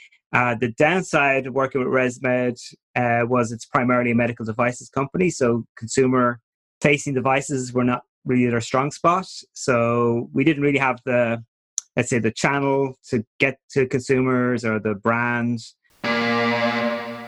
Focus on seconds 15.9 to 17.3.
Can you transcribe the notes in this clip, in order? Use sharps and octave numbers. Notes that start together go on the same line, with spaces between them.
A#2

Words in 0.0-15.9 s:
Uh, the downside of working with ResMed uh, was it's primarily a medical devices company, so consumer facing devices were not really their strong spot. So we didn't really have the, let's say, the channel to get to consumers or the brand